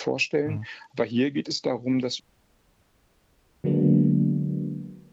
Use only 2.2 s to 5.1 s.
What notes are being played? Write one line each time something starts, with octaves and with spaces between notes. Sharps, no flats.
D3 F#3 G#3 A#3 B3 D4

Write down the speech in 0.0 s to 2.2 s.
vorstellen. Mhm. Aber hier geht es darum, dass